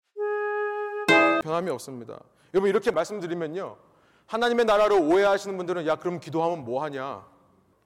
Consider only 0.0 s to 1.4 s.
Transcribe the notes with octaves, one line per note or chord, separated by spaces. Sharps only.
G#4
E4 G#4 C5 D5